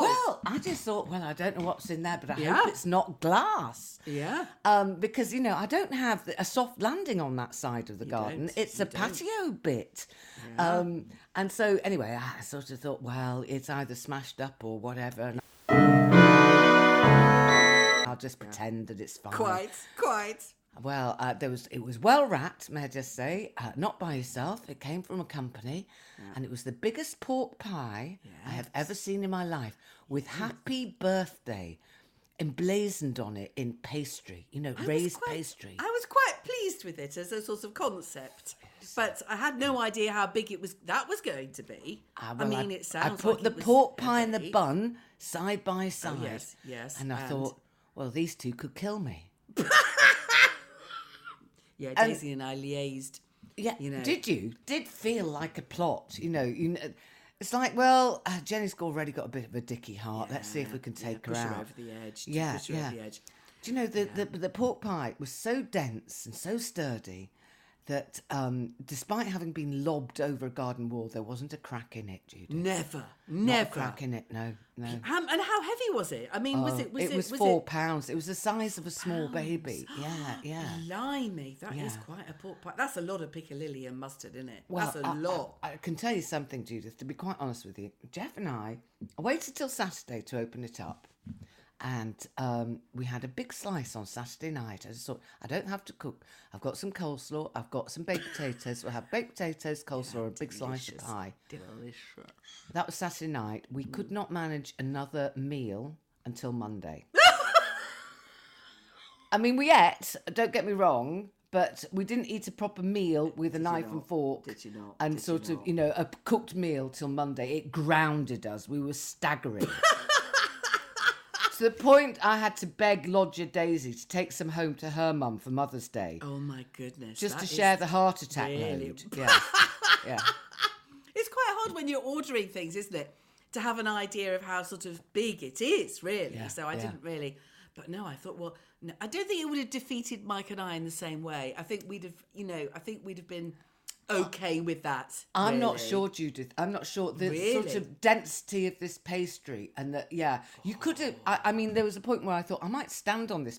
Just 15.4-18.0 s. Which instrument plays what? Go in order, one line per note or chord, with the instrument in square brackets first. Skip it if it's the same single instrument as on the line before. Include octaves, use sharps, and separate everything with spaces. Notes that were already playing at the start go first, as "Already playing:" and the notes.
[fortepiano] C2 D3 E5 [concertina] D#5
[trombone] D3 [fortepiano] F3 [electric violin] D#4 B4 [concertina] F#4 D5 C6
[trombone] B3
[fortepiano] C#2 B4 [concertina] A4 C#5 D#5
[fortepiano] C#6 [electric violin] B6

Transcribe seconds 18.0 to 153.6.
I'll just pretend that it's fine. Quite, quite. Well, uh, there was it was well wrapped, may I just say, uh, not by yourself. It came from a company, and it was the biggest pork pie I have ever seen in my life, with "Happy Birthday" emblazoned on it in pastry. You know, I raised quite- pastry. I was quite pleased with it as a sort of concept, but I had no idea how big it was. That was going to be. I well, mean, it sounds. I put like the pork pie and the bun side by side. yes, yes, And I and- thought, well, these two could kill me. Yeah, Daisy and I liaised. Yeah, You know. did you? Did feel like a plot, you know? You know, it's like, well, uh, Jenny's already got a bit of a dicky heart. Let's see if we can Yeah, take push her her out over the edge. Yeah, her yeah. over the edge. Do you know the, the the pork pie was so dense and so sturdy that, um, despite having been lobbed over a garden wall, there wasn't a crack in it, Judy. Never, Not a never. crack in it. No, no. How, and how heavy was it? I mean, was Oh, it? Was it? was, was four it, pounds. It was the size of a small baby. Yeah, yeah. Blimey, that is Yeah. quite a pork pie. That's a lot of piccalilli and mustard, isn't it? Well, That's a I- I- lot. I, can tell you something, Judith. To be quite honest with you, Jeff and I, I waited till Saturday to open it up, and um, we had a big slice on Saturday night. I just thought I don't have to cook. I've got some coleslaw. I've got some baked potatoes. We'll have baked potatoes, coleslaw, and a big slice of pie. Delicious. That was Saturday night. We could not manage another meal until Monday. I mean, we ate, don't get me wrong, but we didn't eat a proper meal with a knife and fork. Did you not? And Did you sort of, not? you know, a cooked meal till Monday. It grounded us. We were staggering. to the point I had to beg Lodger Daisy to take some home to her mum for Mother's Day. Oh my goodness. just to share the heart attack really- load. Yeah. yeah. It's quite hard when you're ordering things, isn't it? To have an idea of how sort of big it is, really. Yeah, so I yeah. didn't really. But no, I thought, well, no, I don't think it would have defeated Mike and I in the same way. I think we'd have, you know, I think we'd have been okay with that. I'm not sure, Judith. I'm not sure the sort of density of this pastry and that. Yeah, you could have. I, I mean, there was a point where I thought I might stand on this